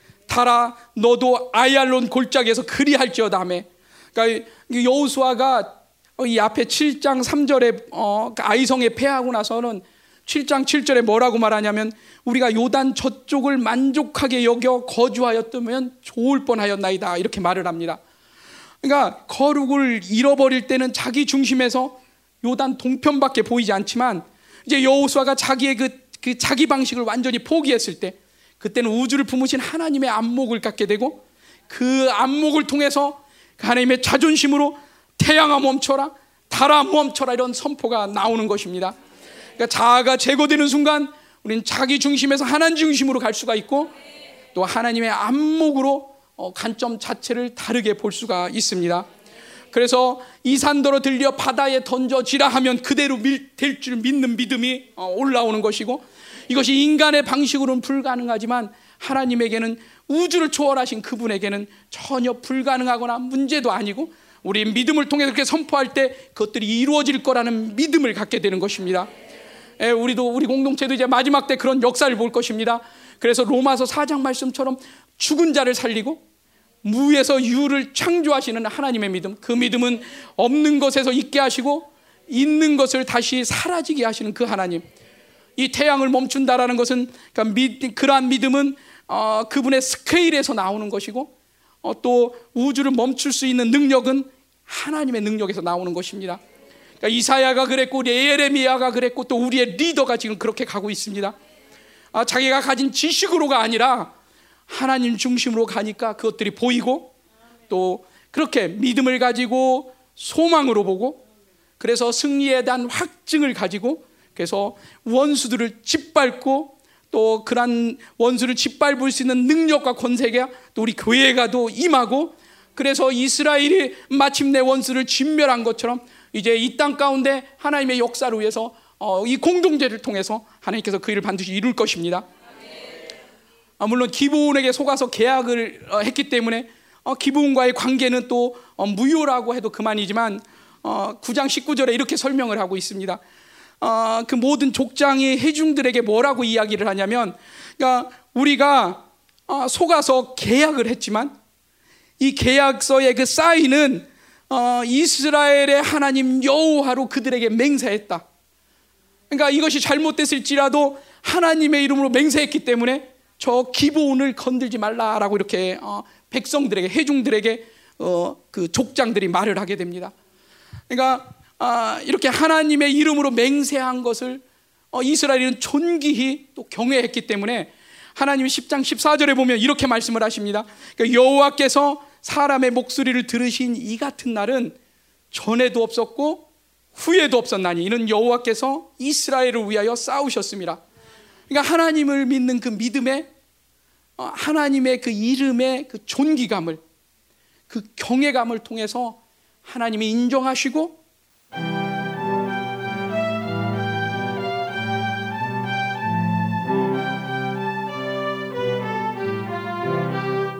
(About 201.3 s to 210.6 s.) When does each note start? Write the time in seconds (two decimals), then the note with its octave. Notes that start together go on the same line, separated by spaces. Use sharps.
201.54 C3 E3 G3 G5
202.18 B2 G3 A5
202.49 G5
202.81 A2 G3 G5
203.12 E5
203.44 A2 E3 G3 F5
203.77 G5
204.08 B2 G3
204.40 F5
204.72 A2 G3 G5
205.35 B2 G3 A5
205.68 G5
206.00 A2 F3 A5
206.63 C3 E3 G3
206.94 G5
207.27 C3 G3 G5
207.59 A5
207.91 C3 G3 D5
208.54 B2 G3 B4
208.85 A4
209.17 A2 G3 G4
209.49 F4
209.81 C3 E3 G3
210.13 G4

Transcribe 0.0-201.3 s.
달아 너도 아얄론 골짜기에서 그리할지어다매 그러니까 여호수아가 이 앞에 7장 3절에 어, 그 아이성에 패하고 나서는 7장 7절에 뭐라고 말하냐면 우리가 요단 저쪽을 만족하게 여겨 거주하였다면 좋을 뻔하였나이다 이렇게 말을 합니다. 그러니까 거룩을 잃어버릴 때는 자기 중심에서 요단 동편밖에 보이지 않지만 이제 여호수아가 자기의 그, 그 자기 방식을 완전히 포기했을 때 그때는 우주를 품으신 하나님의 안목을 갖게 되고 그 안목을 통해서 그 하나님의 자존심으로 태양아 멈춰라 달아 멈춰라 이런 선포가 나오는 것입니다. 그러니까 자아가 제거되는 순간 우리는 자기 중심에서 하나님 중심으로 갈 수가 있고 또 하나님의 안목으로 어, 관점 자체를 다르게 볼 수가 있습니다. 그래서 이 산더러 들려 바다에 던져지라 하면 그대로 될 줄 믿는 믿음이 어, 올라오는 것이고 이것이 인간의 방식으로는 불가능하지만 하나님에게는 우주를 초월하신 그분에게는 전혀 불가능하거나 문제도 아니고 우리 믿음을 통해 그렇게 선포할 때 그것들이 이루어질 거라는 믿음을 갖게 되는 것입니다. 예, 우리도 우리 공동체도 이제 마지막 때 그런 역사를 볼 것입니다. 그래서 로마서 4장 말씀처럼 죽은 자를 살리고 무에서 유를 창조하시는 하나님의 믿음. 그 믿음은 없는 것에서 있게 하시고 있는 것을 다시 사라지게 하시는 그 하나님. 이 태양을 멈춘다라는 것은 그러니까 믿, 그러한 믿음은 어, 그분의 스케일에서 나오는 것이고 어, 또 우주를 멈출 수 있는 능력은 하나님의 능력에서 나오는 것입니다. 그러니까 이사야가 그랬고 예레미야가 그랬고 또 우리의 리더가 지금 그렇게 가고 있습니다. 아, 자기가 가진 지식으로가 아니라 하나님 중심으로 가니까 그것들이 보이고 또 그렇게 믿음을 가지고 소망으로 보고 그래서 승리에 대한 확증을 가지고 그래서 원수들을 짓밟고 또 그런 원수를 짓밟을 수 있는 능력과 권세가 또 우리 교회가도 임하고 그래서 이스라엘이 마침내 원수를 진멸한 것처럼 이제 이 땅 가운데 하나님의 역사를 위해서 어, 이 공동체를 통해서 하나님께서 그 일을 반드시 이룰 것입니다. 아, 물론 기부원에게 속아서 계약을 어, 했기 때문에 어, 기부원과의 관계는 또 어, 무효라고 해도 그만이지만 어, 9장 19절에 이렇게 설명을 하고 있습니다. 어, 그 모든 족장이 회중들에게 뭐라고 이야기를 하냐면, 그러니까 우리가 어, 속아서 계약을 했지만 이 계약서의 그 사인은 어, 이스라엘의 하나님 여호와로 그들에게 맹세했다. 그러니까 이것이 잘못됐을지라도 하나님의 이름으로 맹세했기 때문에 저 기본을 건들지 말라라고 이렇게 어, 백성들에게 회중들에게 어, 그 족장들이 말을 하게 됩니다. 그러니까 아, 이렇게 하나님의 이름으로 맹세한 것을 어, 이스라엘은 존귀히 또 경외했기 때문에 하나님 10장 14절에 보면 이렇게 말씀을 하십니다. 그러니까 여호와께서 사람의 목소리를 들으신 이 같은 날은 전에도 없었고 후에도 없었나니 이는 여호와께서 이스라엘을 위하여 싸우셨습니다. 그러니까 하나님을 믿는 그 믿음에 어, 하나님의 그 이름의 그 존귀감을 그 경외감을 통해서 하나님이 인정하시고